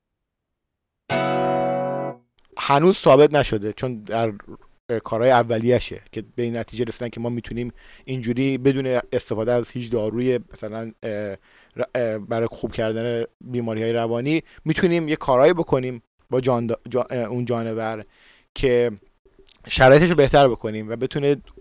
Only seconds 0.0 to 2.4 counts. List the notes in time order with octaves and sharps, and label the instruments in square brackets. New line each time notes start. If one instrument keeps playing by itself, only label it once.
[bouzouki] C#3 F#3 B3 E4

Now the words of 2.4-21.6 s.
هنوز ثابت نشده چون در کارهای اولیشه که به این نتیجه رسیدن که ما می‌تونیم اینجوری بدون استفاده از هیچ داروی مثلا برای خوب کردن بیماری های روانی می‌تونیم یه کارهایی بکنیم با جان اون جانور که شرایطش رو بهتر بکنیم و بتونه